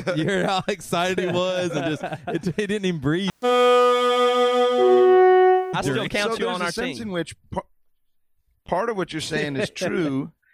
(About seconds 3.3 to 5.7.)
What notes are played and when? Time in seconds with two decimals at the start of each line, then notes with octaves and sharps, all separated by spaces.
3.44 B3
4.79 F#4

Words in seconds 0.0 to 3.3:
You heard how excited he was, and just it, he didn't even breathe.